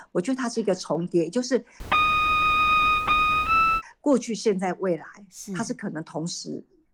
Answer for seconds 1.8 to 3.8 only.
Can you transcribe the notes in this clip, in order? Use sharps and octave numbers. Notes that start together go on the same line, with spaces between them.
D#6
D#6
E6